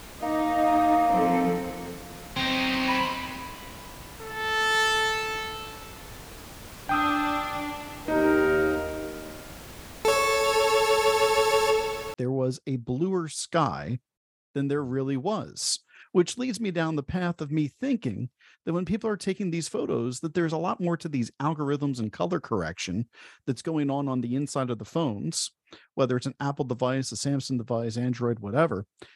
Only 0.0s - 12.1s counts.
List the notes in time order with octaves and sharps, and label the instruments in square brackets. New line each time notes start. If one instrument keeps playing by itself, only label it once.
[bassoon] A#3 [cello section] D#4
[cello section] F3 C4 A4
[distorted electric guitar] F#3 D#4 [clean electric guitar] C4
[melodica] B5
[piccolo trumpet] A4
[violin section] D4 [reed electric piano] G5 D#6 E6
[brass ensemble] D#2 A#4 [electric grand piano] D#4
[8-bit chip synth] A4 C#5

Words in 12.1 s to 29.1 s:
there was a bluer sky than there really was which leads me down the path of me thinking that when people are taking these photos that there's a lot more to these algorithms and color correction that's going on on the inside of the phones whether it's an apple device a samsung device android whatever